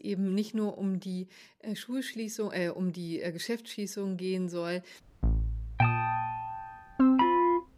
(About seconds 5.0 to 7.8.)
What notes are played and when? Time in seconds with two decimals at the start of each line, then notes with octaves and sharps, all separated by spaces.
5.23 A1
5.80 A#2 G5 A5 D#6
6.99 C4 C5 E6
7.19 F4 B5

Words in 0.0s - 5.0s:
eben nicht nur um die äh, Schulschließung, äh, um die Geschäftsschließung gehen soll.